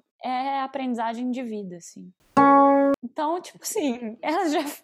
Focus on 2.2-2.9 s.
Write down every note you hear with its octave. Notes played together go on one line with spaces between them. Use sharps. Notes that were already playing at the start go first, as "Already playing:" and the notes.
C#4